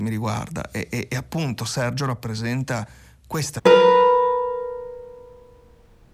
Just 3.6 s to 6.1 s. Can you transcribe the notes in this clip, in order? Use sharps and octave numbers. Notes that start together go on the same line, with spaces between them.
A#4 B4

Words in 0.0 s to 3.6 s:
mi riguarda. E, e, e appunto Sergio rappresenta questa